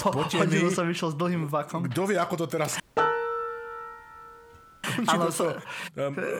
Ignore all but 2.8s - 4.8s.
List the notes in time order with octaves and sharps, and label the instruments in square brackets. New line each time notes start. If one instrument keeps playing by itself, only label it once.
[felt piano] A#4 A5 E6 F#6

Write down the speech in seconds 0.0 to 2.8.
spotený. Hodil som išiel s dlhým vakom. Kto vie, ako to teraz